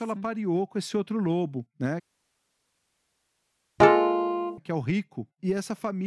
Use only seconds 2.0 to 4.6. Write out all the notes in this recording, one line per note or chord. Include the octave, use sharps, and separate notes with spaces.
G#3 A#3 F4 A4